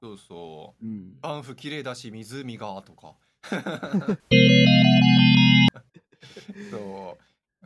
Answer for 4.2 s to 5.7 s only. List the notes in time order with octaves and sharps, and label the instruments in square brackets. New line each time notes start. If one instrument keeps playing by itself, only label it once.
[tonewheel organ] C3 F3 G#3 B3 A#4 C5
B4 C#5
D#5 F5
E5 F#5
F#5 G#5
G5 A5
G#5 A#5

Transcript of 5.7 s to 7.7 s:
そう。